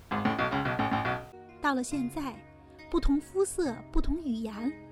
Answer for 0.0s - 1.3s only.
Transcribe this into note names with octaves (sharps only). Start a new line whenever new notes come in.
G#1 G#2
A1 A2
B1 B2
C#2 C#3
B1 B2
A1 A2
A1 A2
B1 B2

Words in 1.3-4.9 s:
到了现在，不同肤色、不同语言，